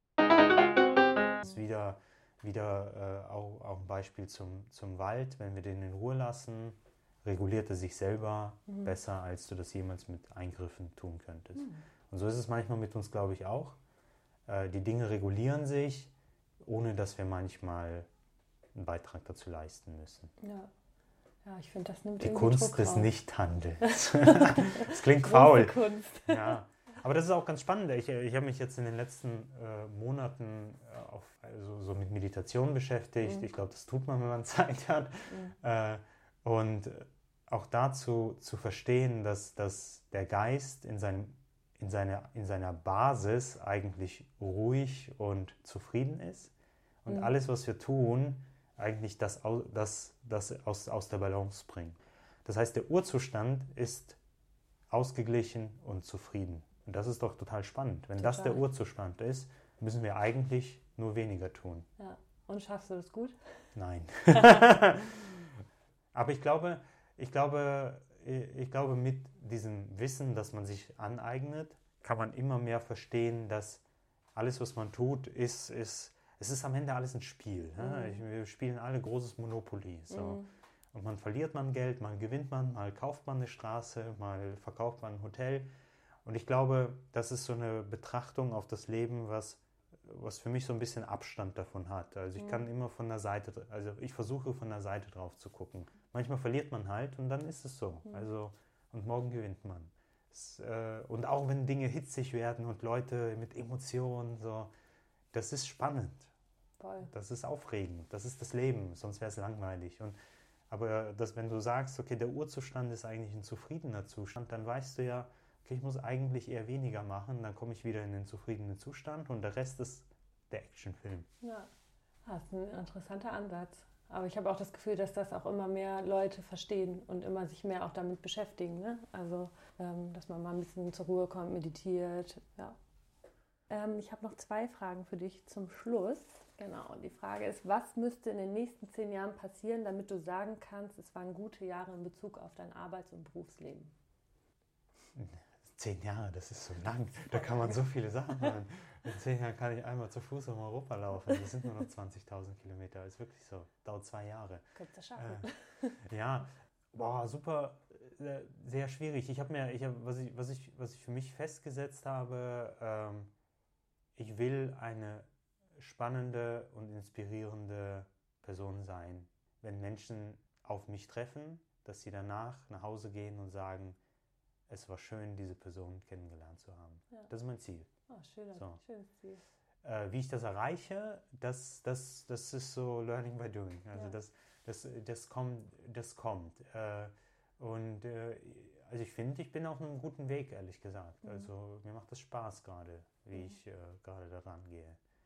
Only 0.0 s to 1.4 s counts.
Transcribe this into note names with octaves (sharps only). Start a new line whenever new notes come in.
G#3 D#4
E4
G#3 D#4
F#4
G#3 F4
C4 F#4
C4 G4
G#3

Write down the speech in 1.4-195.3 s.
ist wieder, wieder äh, auch, auch ein Beispiel zum, zum Wald. Wenn wir den in Ruhe lassen, reguliert er sich selber mhm. besser, als du das jemals mit Eingriffen tun könntest. Mhm. Und so ist es manchmal mit uns, glaube ich, auch. Äh, die Dinge regulieren sich, ohne dass wir manchmal einen Beitrag dazu leisten müssen. Ja. Ja, ich finde, das nimmt Die Kunst Druck des Nichthandels. das klingt faul. Kunst. Ja. Aber das ist auch ganz spannend. Ich, ich habe mich jetzt in den letzten äh, Monaten äh, auf, also, so mit Meditation beschäftigt. Mhm. Ich glaube, das tut man, wenn man Zeit hat. Mhm. Äh, und auch dazu zu verstehen, dass, dass der Geist in, seinem, in, seiner, in seiner Basis eigentlich ruhig und zufrieden ist. Und mhm. alles, was wir tun, eigentlich das, das, das aus, aus der Balance bringen. Das heißt, der Urzustand ist ausgeglichen und zufrieden. Und das ist doch total spannend. Wenn total. das der Urzustand ist, müssen wir eigentlich nur weniger tun. Ja. Und schaffst du das gut? Nein. Aber ich glaube, ich glaube, ich glaube, mit diesem Wissen, das man sich aneignet, kann man immer mehr verstehen, dass alles, was man tut, ist, ist es ist am Ende alles ein Spiel. Mhm. Wir spielen alle großes Monopoly. So. Mhm. Und man verliert man Geld, mal gewinnt man, mal kauft man eine Straße, mal verkauft man ein Hotel. Und ich glaube, das ist so eine Betrachtung auf das Leben, was, was für mich so ein bisschen Abstand davon hat. Also ich mhm. kann immer von der Seite, also ich versuche von der Seite drauf zu gucken. Manchmal verliert man halt und dann ist es so. Mhm. Also, und morgen gewinnt man. Es, äh, und auch wenn Dinge hitzig werden und Leute mit Emotionen so, das ist spannend. Voll. Das ist aufregend. Das ist das Leben, sonst wäre es langweilig. Und, aber das, wenn du sagst, okay, der Urzustand ist eigentlich ein zufriedener Zustand, dann weißt du ja, okay, ich muss eigentlich eher weniger machen, dann komme ich wieder in den zufriedenen Zustand und der Rest ist der Actionfilm. Ja, das ist ein interessanter Ansatz. Aber ich habe auch das Gefühl, dass das auch immer mehr Leute verstehen und immer sich mehr auch damit beschäftigen. Ne? Also, ähm, dass man mal ein bisschen zur Ruhe kommt, meditiert. Ja, ähm, ich habe noch zwei Fragen für dich zum Schluss. Genau, die Frage ist, was müsste in den nächsten zehn Jahren passieren, damit du sagen kannst, es waren gute Jahre in Bezug auf dein Arbeits- und Berufsleben? Zehn Jahre, das ist so lang. Da kann man so viele Sachen machen. In zehn Jahren kann ich einmal zu Fuß um Europa laufen. Das sind nur noch 20.000 Kilometer. Das ist wirklich so. Dauert zwei Jahre. Könntest du schaffen. Äh, ja, boah, super, äh, sehr schwierig. Ich habe mir, ich hab, was, ich, was, ich, was ich für mich festgesetzt habe, ähm, ich will eine spannende und inspirierende Person sein. Wenn Menschen auf mich treffen, dass sie danach nach Hause gehen und sagen, es war schön, diese Person kennengelernt zu haben. Ja. Das ist mein Ziel. Oh, schöner, so. schönes Ziel. Äh, wie ich das erreiche, das, das, das ist so Learning by Doing. Also ja. das, das, das kommt. Das kommt. Äh, und äh, also ich finde, ich bin auf einem guten Weg, ehrlich gesagt. Mhm. Also mir macht das Spaß gerade wie ich äh, gerade daran gehe.